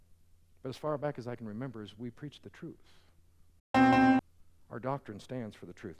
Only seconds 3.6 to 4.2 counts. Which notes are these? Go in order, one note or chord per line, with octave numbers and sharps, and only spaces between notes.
B2 C4
C4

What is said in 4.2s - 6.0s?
Our doctrine stands for the truth.